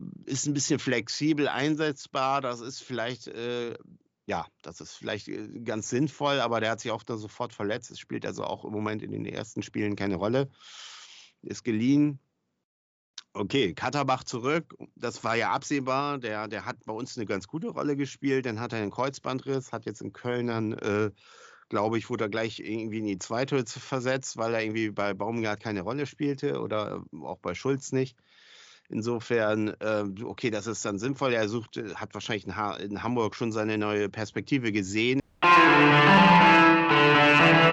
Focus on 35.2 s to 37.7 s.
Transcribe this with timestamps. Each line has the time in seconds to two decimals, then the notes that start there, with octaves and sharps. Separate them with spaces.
35.44 F3
35.56 E3
35.67 D3
35.92 D3
36.06 G3
36.17 F3
36.41 E3
36.91 D3
37.15 D3
37.41 E3
37.54 E3